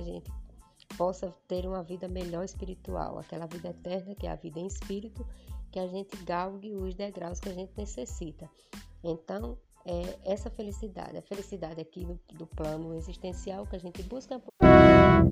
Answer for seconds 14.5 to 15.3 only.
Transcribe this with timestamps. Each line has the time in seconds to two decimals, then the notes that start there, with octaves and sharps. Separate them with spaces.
14.62 E1 C2 F2 E4 F#4 D#5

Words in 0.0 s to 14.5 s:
a gente possa ter uma vida melhor espiritual, aquela vida eterna que é a vida em espírito, que a gente galgue os degraus que a gente necessita. Então, é essa felicidade, a felicidade aqui do, do plano existencial que a gente busca